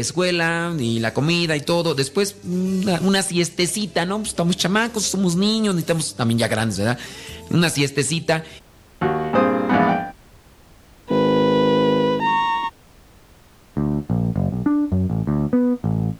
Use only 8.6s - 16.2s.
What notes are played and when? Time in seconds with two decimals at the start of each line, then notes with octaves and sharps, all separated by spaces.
9.01 D#2 F#4
9.33 G2 A#2 C4 G#4 C5 D#6
9.69 A#1 E2 G#2 B3
9.89 G5
11.10 G#1 B4
12.22 A#5 C#6
13.77 D2
14.10 A#1
14.36 F#1
14.52 B1
14.66 D4
14.92 F#2
15.10 A1
15.27 D2
15.53 B3
15.84 A1